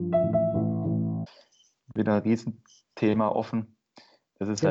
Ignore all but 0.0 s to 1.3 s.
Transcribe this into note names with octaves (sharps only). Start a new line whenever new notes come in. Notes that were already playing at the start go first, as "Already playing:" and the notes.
Already playing: G2 F3
E5
A1
E5
A1
A1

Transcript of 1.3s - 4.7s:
wieder ein Riesenthema offen. Das ist ja.